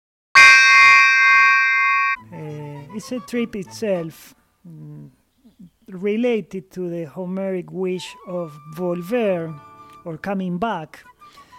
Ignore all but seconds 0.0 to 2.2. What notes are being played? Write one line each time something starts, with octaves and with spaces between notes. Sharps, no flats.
C#6 G6 A#6 C7 D7 D#7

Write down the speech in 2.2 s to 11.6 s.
Uh, it's a trip itself, mm, related to the Homeric wish of volver, or coming back.